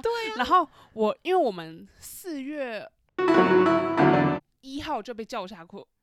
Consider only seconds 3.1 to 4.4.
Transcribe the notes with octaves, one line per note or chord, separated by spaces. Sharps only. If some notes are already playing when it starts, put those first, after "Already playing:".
F#4
E4
G#2 F#3 F#4
F#4
E4
E2 D3 F#3 E4
D4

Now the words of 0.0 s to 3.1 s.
对呀。然后我，因为我们四月